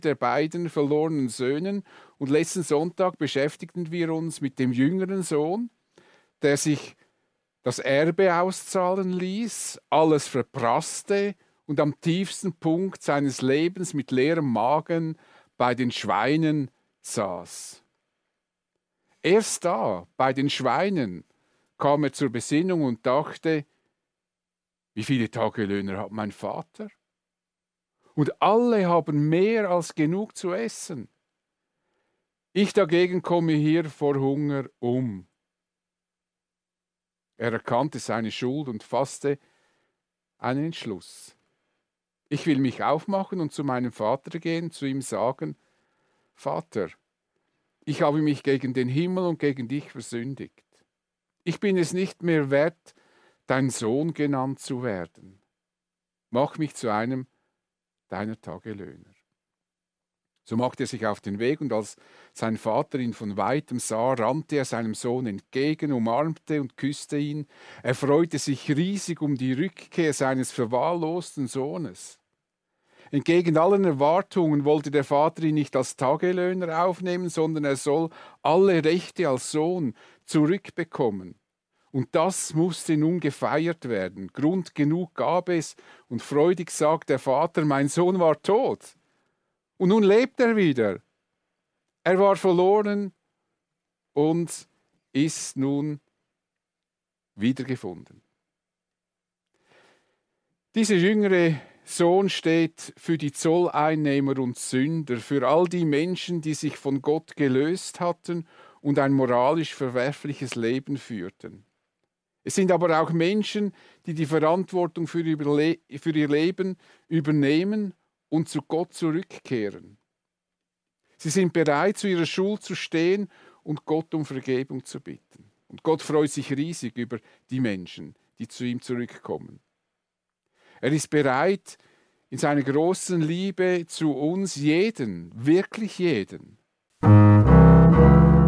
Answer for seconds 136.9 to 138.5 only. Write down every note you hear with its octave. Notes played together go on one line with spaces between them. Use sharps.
G#2
C2 E3
C#2 E3